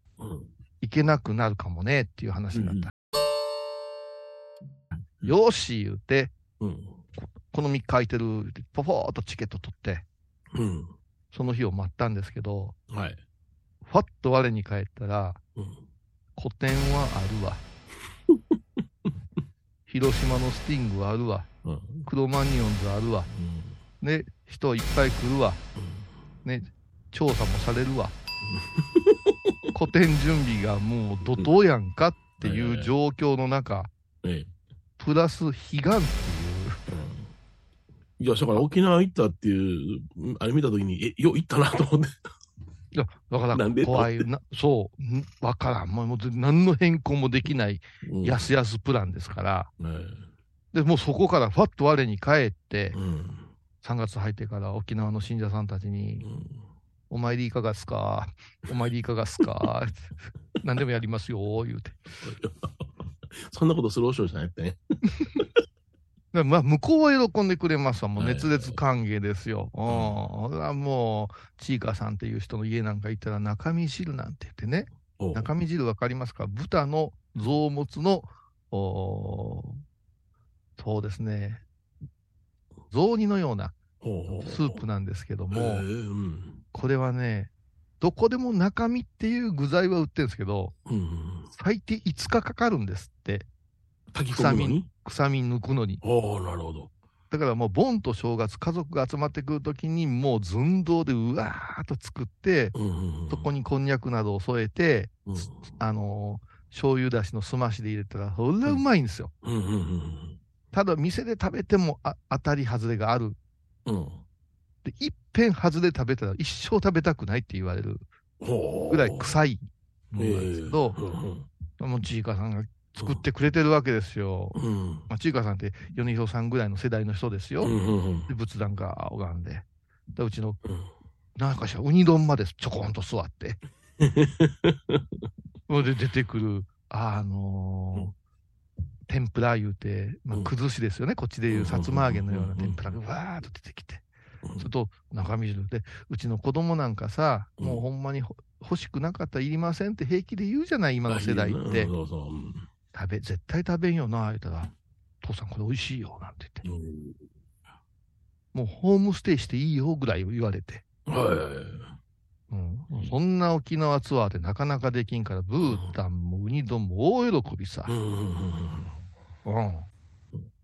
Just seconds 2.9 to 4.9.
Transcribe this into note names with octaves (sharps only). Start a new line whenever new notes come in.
A4 C5 D5 A5 A#5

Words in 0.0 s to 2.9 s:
うん。生行けなくなるかもねっていう話になった。